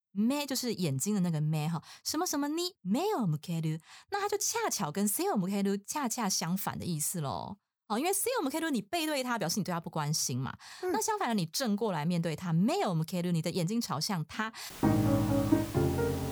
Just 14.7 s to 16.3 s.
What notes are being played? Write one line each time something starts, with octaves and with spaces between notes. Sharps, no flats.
A#1 G#2 D#3 D#4
C#4
C#4
D#4
F1 F2 C#3 F4
A#4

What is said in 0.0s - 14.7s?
目就是眼睛的那个目哈，什么什么你没有向ける，那它就恰巧跟 say 向ける恰恰相反的意思喽。哦，因为 say 向ける你背对他，表示你对他不关心嘛。嗯那相反的，你正过来面对他，没有向ける，你的眼睛朝向他，